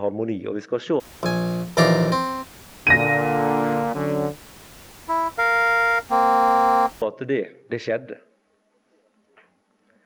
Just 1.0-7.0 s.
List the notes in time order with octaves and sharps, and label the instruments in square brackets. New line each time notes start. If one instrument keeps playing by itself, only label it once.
[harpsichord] A#1 G#5
A#1 D#2 E3 D5 F5 A#5
C4
[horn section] A#2 D3 [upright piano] A#6 D#7
[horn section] D3 F#3 C#4
[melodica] E4
A#4 F5
A#3 C4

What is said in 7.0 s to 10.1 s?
at det, det skjedde.